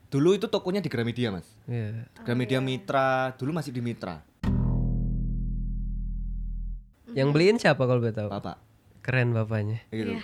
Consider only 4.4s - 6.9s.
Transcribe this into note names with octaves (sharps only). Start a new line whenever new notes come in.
E1 G3